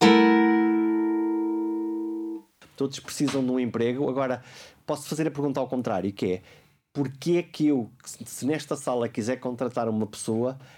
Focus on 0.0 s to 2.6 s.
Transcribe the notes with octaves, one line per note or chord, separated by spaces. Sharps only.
A3 E4 A#4 F#5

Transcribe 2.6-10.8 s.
todos precisam de um emprego. Agora, posso fazer a pergunta ao contrário, que é porque é que eu, se nesta sala quiser contratar uma pessoa,